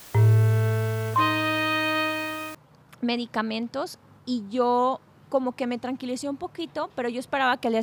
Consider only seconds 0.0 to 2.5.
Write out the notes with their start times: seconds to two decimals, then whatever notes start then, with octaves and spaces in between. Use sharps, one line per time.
0.15 A2 A3
1.16 D#4 D#5 C6